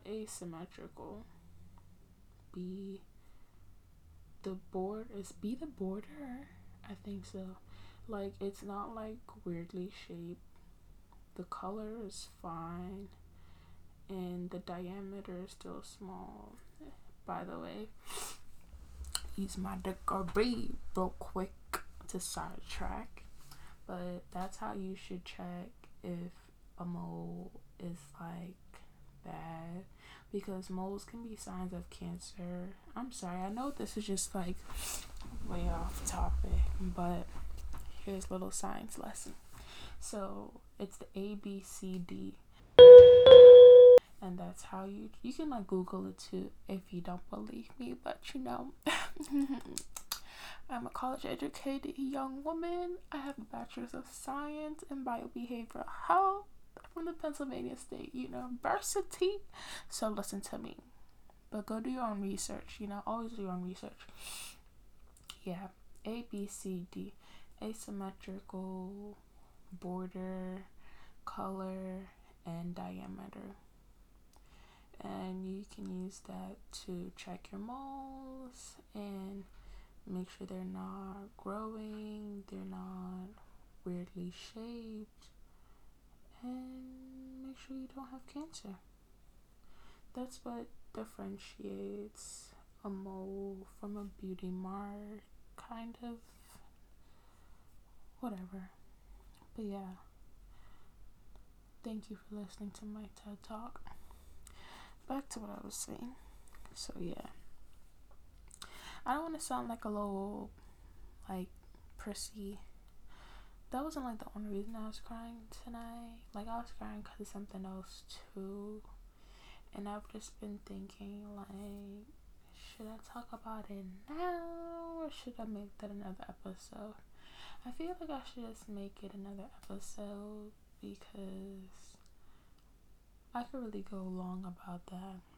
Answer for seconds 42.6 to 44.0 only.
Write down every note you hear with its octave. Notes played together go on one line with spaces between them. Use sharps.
B4
C5
B4